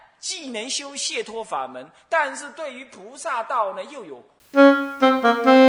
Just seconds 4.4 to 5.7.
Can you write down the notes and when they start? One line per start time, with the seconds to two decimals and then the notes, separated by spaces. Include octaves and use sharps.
4.56 C#4
5.02 C4
5.24 A#3
5.46 C4